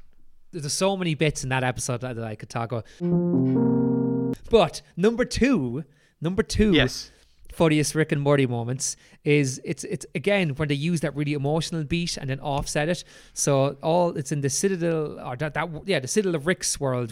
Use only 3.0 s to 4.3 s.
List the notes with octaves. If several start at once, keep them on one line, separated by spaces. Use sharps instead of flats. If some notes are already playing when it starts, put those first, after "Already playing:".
Already playing: F3
F3
C3
A#3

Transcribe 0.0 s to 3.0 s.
There's so many bits in that episode that, that I could talk about.